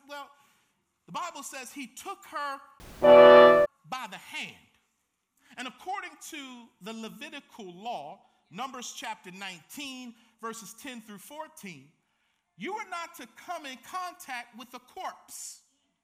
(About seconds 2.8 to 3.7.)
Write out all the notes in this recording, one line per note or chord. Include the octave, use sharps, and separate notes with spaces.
B2 E3 D5